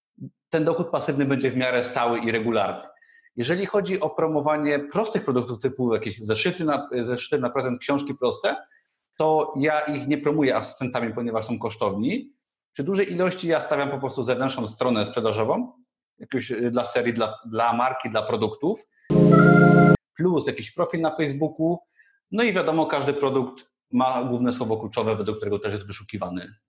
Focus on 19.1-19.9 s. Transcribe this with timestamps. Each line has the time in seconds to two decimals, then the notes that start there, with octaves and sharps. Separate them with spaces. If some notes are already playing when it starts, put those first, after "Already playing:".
Already playing: D3 F3 G#3
19.32 E5
19.39 F5